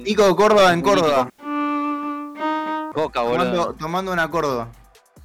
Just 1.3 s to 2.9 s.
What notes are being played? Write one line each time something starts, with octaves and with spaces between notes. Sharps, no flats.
D4
D#4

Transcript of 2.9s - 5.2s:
coca, tomando, tomando una Córdoba.